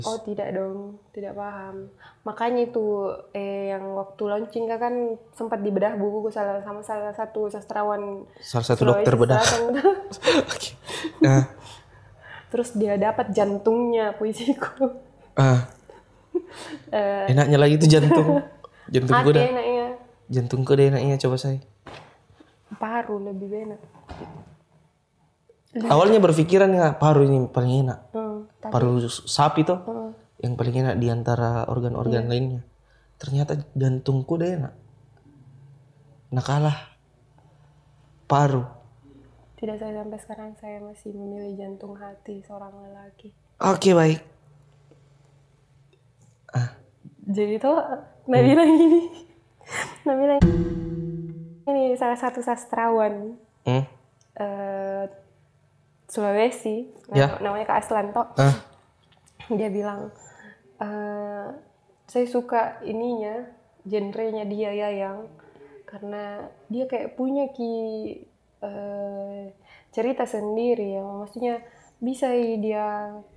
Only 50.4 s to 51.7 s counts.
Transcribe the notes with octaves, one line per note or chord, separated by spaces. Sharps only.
E3 F4